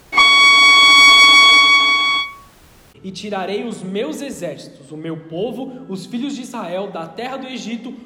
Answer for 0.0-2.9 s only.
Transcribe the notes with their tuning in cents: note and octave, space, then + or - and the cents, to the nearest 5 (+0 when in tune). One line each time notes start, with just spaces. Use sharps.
C#6 +20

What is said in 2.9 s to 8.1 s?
e tirarei os meus exércitos, o meu povo, os filhos de Israel, da terra do Egito,